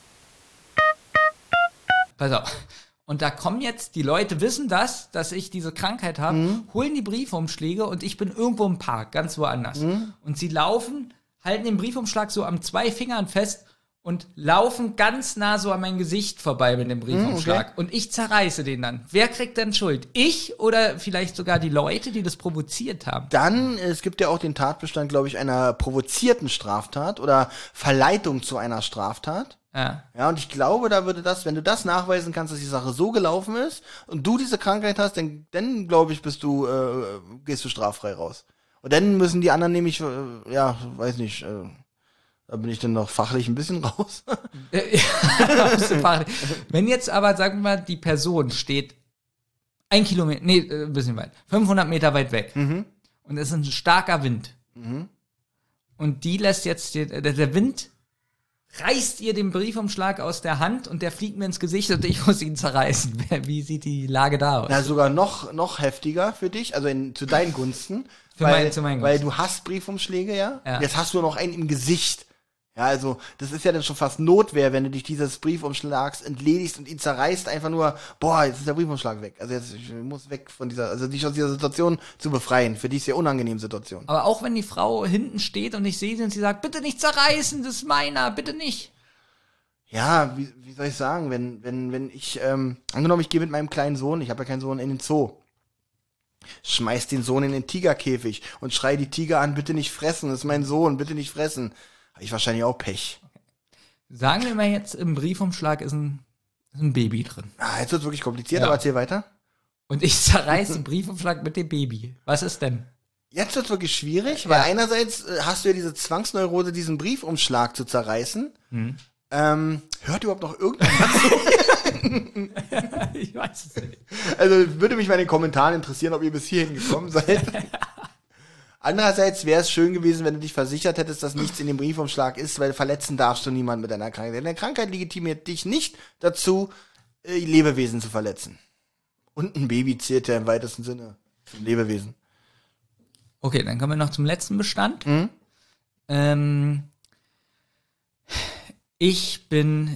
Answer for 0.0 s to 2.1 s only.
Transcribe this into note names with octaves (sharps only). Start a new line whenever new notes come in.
D#5
D#5
F5
F#5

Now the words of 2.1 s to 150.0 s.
pass auf. Und da kommen jetzt, die Leute wissen das, dass ich diese Krankheit habe, Mhm. holen die Briefumschläge und ich bin irgendwo im Park, ganz woanders. Mhm. Und sie laufen, halten den Briefumschlag so am zwei Fingern fest und laufen ganz nah so an mein Gesicht vorbei mit dem Briefumschlag. Mhm, okay. Und ich zerreiße den dann. Wer kriegt denn Schuld? Ich oder vielleicht sogar die Leute, die das provoziert haben? Dann, es gibt ja auch den Tatbestand, glaube ich, einer provozierten Straftat oder Verleitung zu einer Straftat. Ja. Ja, und ich glaube, da würde das, wenn du das nachweisen kannst, dass die Sache so gelaufen ist und du diese Krankheit hast, dann, dann glaube ich, bist du, äh, gehst du straffrei raus. Und dann müssen die anderen nämlich, äh, ja, weiß nicht, äh, da bin ich dann noch fachlich ein bisschen raus. Wenn jetzt aber, sagen wir mal, die Person steht ein Kilometer, nee, äh, ein bisschen weit, 500 Meter weit weg und es ist ein starker Wind und die lässt jetzt, den, äh, der, Wind reißt ihr den Briefumschlag aus der Hand und der fliegt mir ins Gesicht und ich muss ihn zerreißen. Wie sieht die Lage da aus? Na, sogar noch, noch heftiger für dich, also in, zu deinen Gunsten. Für weil, mein- zu meinen Weil Gunsten. du hast Briefumschläge, ja? Ja. Jetzt hast du noch einen im Gesicht. Ja, also das ist ja dann schon fast Notwehr, wenn du dich dieses Briefumschlags entledigst und ihn zerreißt, einfach nur, boah, jetzt ist der Briefumschlag weg. Also jetzt ich muss weg von dieser, also dich aus dieser Situation zu befreien, für die sehr unangenehme Situation. Aber auch wenn die Frau hinten steht und ich sehe sie und sie sagt, bitte nicht zerreißen, das ist meiner, bitte nicht. Ja, wie, wie soll ich sagen, wenn, wenn, wenn ich, ähm, angenommen, ich gehe mit meinem kleinen Sohn, ich habe ja keinen Sohn, in den Zoo. Schmeiß den Sohn in den Tigerkäfig und schrei die Tiger an, bitte nicht fressen, das ist mein Sohn, bitte nicht fressen. Habe ich wahrscheinlich auch Pech. Sagen wir mal jetzt, im Briefumschlag ist ein, ist ein Baby drin. Ah, jetzt wird's wirklich kompliziert, Ja. aber erzähl weiter. Und ich zerreiße den Briefumschlag mit dem Baby. Was ist denn? Jetzt wird's wirklich schwierig, weil einerseits äh, hast du ja diese Zwangsneurose, diesen Briefumschlag zu zerreißen. Hm. Ähm, hört überhaupt noch irgendjemand? ich weiß es nicht. also würde mich mal in den Kommentaren interessieren, ob ihr bis hierhin gekommen seid. Andererseits wäre es schön gewesen, wenn du dich versichert hättest, dass nichts in dem Briefumschlag ist, weil verletzen darfst du niemanden mit deiner Krankheit. Deine Krankheit legitimiert dich nicht dazu, äh, Lebewesen zu verletzen. Und ein Baby zählt ja im weitesten Sinne zum Lebewesen. Okay, dann kommen wir noch zum letzten Bestand. Mhm. Ähm, ich bin